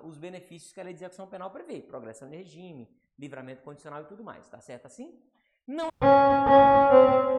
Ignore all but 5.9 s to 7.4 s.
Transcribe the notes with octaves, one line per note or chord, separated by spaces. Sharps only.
C#4
C#4
C4